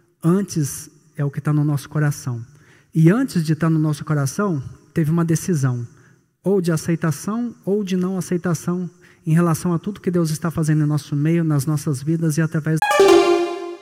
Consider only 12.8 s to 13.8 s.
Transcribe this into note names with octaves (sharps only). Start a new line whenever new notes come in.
G#5
D5
G4
F4